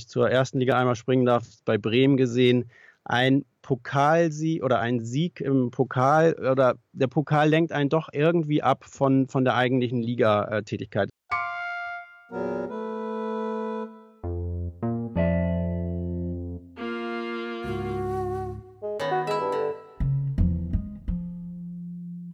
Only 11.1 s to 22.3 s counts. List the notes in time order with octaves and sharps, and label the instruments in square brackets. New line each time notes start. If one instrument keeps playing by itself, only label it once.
[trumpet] F5 [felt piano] C6 D6 C#7
[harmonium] E2 A#2 F#3 B3 A#4
A3 B4
[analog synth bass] F2
A#2
[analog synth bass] F2 [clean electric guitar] F3 D5 E5
[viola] A#3 F4
[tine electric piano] C#2 G#2 [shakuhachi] F#4
[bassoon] G#3
[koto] D#3 B3 [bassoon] C#4
[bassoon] F#4
[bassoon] G#3 [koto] E4 E5
[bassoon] G2
[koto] D3
[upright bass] C#3
E2 F3
G#3
F3